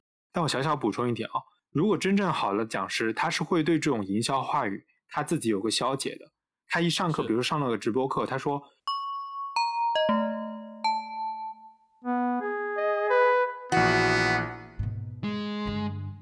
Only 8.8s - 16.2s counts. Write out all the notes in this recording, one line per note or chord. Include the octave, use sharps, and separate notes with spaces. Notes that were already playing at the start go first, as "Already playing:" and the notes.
C#6
A#5
D#5
A3
A5
B3
G#4
D#5
B4
A#1 E3 B3 F#4
G#2 B2
G#3
G2 D3